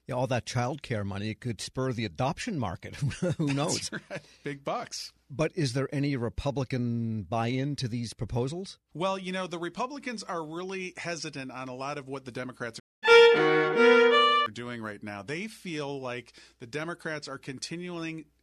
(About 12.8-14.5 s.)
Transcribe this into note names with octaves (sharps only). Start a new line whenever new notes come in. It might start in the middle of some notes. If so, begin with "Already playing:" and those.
A#4 A5
D#3 F#4
B3 A#4
D5